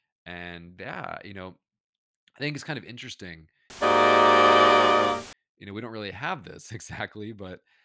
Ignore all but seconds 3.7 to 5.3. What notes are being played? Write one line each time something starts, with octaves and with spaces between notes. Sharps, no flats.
G#2 A#3 F#4 G4 D5 D#5